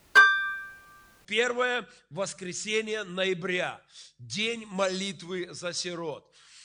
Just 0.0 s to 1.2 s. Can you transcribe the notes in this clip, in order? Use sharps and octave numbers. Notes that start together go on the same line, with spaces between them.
D6 G6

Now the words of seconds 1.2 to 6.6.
первое воскресенье ноября, день молитвы за сирот.